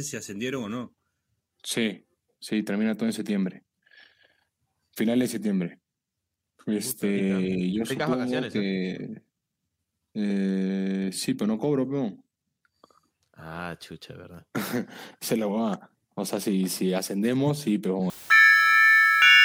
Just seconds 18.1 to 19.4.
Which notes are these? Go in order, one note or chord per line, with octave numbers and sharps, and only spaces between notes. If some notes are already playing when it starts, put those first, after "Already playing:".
E6 G#6 A6 C#7 D7
F#6 C#7 D7 F7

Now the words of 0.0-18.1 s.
se ascendieron o no. Sí, sí, termina todo en septiembre. Final de septiembre. Este, rica. yo supongo vacaciones, que... eh, sí, pero no cobro, peón. Ah, chucha, ¿verdad? Se lo va. O sea, si, si ascendemos, sí, pero